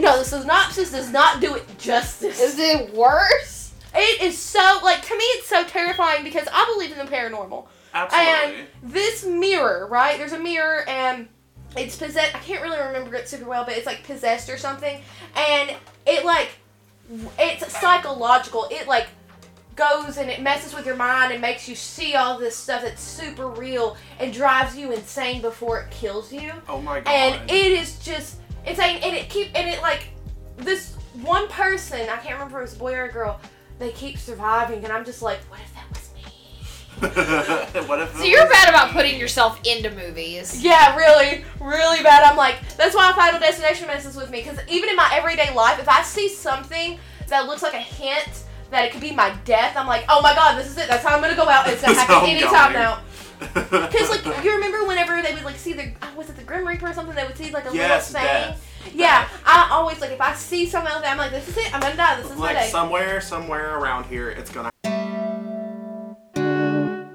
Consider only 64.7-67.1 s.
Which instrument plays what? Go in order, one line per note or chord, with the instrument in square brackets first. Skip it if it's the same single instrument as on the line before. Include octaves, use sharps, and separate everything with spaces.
[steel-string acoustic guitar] G3 A3 E5
[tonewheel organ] D3 D4 [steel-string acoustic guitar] G#3 [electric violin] F#4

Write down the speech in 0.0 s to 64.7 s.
no, the synopsis does not do it justice. Is it worse? It is so like to me, it's so terrifying because I believe in the paranormal. Absolutely. And this mirror, right? There's a mirror and it's possessed. I can't really remember it super well, but it's like possessed or something. And it like it's psychological. It like goes and it messes with your mind and makes you see all this stuff that's super real and drives you insane before it kills you. oh my god. And it is just insane. And it keep and it like this one person. I can't remember if it was a boy or a girl. They keep surviving, and I'm just like, what if So you're bad about putting yourself into movies. Yeah, really, really bad. I'm like, that's why Final Destination messes with me. Because even in my everyday life, if I see something that looks like a hint that it could be my death, I'm like, oh my god, this is it. That's how I'm gonna go out. It's gonna happen I'm anytime now. Because like, you remember whenever they would like see the uh, was it the Grim Reaper or something? They would see like a Yes, little thing. death. Yeah, I always like if I see something like that, I'm like, this is it. I'm gonna die. This is my like day. somewhere, somewhere around here, it's gonna